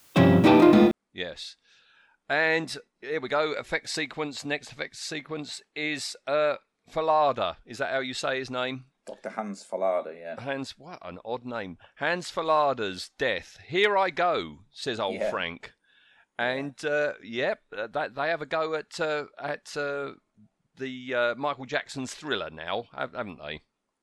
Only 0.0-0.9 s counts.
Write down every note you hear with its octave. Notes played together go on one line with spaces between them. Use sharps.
G2 C3 F3 C#4 E4 C5
A#3 D#4 E4 G4 B4 A5
D#4 F4
G#3 A3 B3 F4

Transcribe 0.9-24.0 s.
Yes. And here we go. Effect sequence. Next effect sequence is uh, Fallada. Is that how you say his name? Dr. Hans Fallada, yeah. Hans, what an odd name. Hans Fallada's death. Here I go, says old Yeah. Frank. And uh, yep, uh, that they have a go at uh, at uh, the uh, Michael Jackson's Thriller now, haven't they?